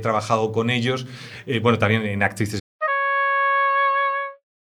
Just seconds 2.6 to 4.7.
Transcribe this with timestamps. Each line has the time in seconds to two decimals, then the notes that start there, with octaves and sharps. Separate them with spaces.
2.82 D#5
2.88 C#5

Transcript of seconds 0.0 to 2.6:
he trabajado con ellos, eh, bueno, también en actrices,